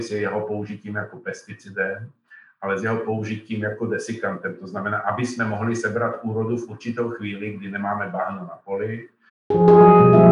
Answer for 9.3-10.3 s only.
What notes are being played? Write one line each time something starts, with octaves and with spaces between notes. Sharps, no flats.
F3 G#4
G#4
F#3
B2 G3
F3 A#3 F4 E5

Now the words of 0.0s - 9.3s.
s jeho použitím jako pesticidem, ale s jeho použitím jako desikantem. To znamená, aby jsme mohli sebrat úrodu v určitou chvíli, kdy nemáme bahno na poli,